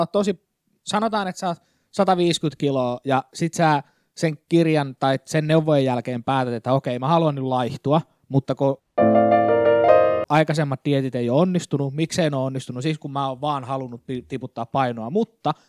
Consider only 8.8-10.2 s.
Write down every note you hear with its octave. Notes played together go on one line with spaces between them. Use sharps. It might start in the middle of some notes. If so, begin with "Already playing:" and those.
A2 A3 C4 D5 F5
D5 F5
D5 F5
A#4 D5
A#4 D5
F5
C5 D#5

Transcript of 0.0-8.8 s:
oot tosi, sanotaan, että sä oot 150 kiloa ja sit sä sen kirjan tai sen neuvojen jälkeen päätät, että okei, mä haluan nyt laihtua, mutta kun